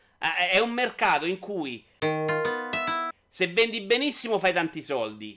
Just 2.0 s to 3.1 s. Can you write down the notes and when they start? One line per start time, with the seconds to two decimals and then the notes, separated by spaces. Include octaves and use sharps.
2.02 D#3
2.28 F4
2.45 B3
2.73 E5
2.87 E4